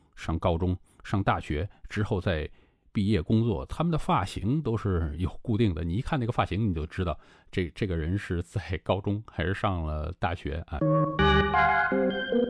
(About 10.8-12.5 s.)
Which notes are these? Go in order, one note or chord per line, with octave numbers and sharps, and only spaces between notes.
D#3 C#5
D2 G3 G#5 D6 F#6 A#6
F5 F#5 G#5 C6
G3 C4
G6
A#3 B3